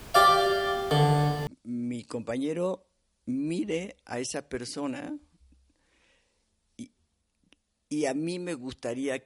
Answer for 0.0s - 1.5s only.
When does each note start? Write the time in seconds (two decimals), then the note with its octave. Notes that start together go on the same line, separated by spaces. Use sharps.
0.15 G4 D5 F5
0.91 D3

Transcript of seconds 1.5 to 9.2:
mi compañero mire a esa persona y, a mí me gustaría